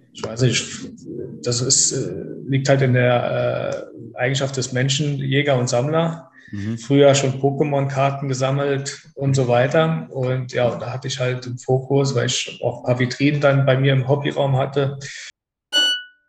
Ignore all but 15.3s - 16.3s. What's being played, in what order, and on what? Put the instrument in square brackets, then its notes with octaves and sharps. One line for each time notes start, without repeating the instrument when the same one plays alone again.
[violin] F#6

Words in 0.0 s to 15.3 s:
Ich weiß nicht, das ist, äh, liegt halt in der äh, Eigenschaft des Menschen, Jäger und Sammler. Mhm. Früher schon Pokémon-Karten gesammelt und so weiter. Und ja, da hatte ich halt im Fokus, weil ich auch ein paar Vitrinen dann bei mir im Hobbyraum hatte,